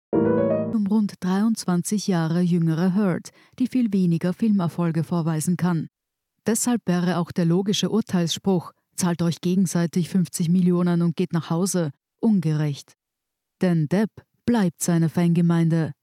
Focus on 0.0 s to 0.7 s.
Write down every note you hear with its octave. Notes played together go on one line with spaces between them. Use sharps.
A2 E3 G3 A#3 A#4
B4
C#5
D#5